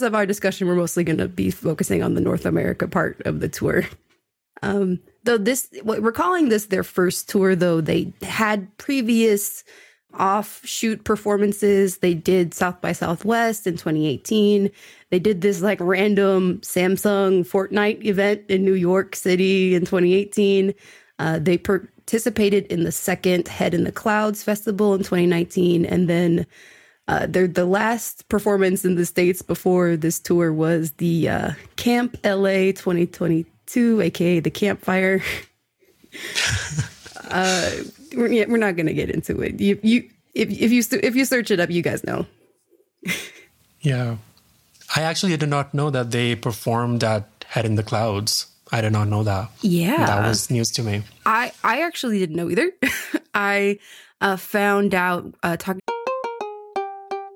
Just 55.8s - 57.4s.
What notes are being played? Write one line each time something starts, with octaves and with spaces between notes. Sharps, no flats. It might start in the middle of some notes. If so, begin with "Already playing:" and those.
A#4
C5
A#4
G#4
G4
G4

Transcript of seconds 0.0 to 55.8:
of our discussion, we're mostly going to be focusing on the North America part of the tour. Um, though this, what we're calling this their first tour, though they had previous offshoot performances. They did South by Southwest in 2018. They did this like random Samsung Fortnite event in New York City in 2018. Uh, they participated in the second Head in the Clouds festival in 2019, and then uh, their the last performance in the states before this tour was the uh, Camp LA 2022, aka the Campfire. uh, we're, we're not going to get into it. You you if if you if you search it up, you guys know. Yeah. I actually did not know that they performed at Head in the Clouds. I did not know that. Yeah. That was news to me. I I actually didn't know either. I uh, found out uh, talking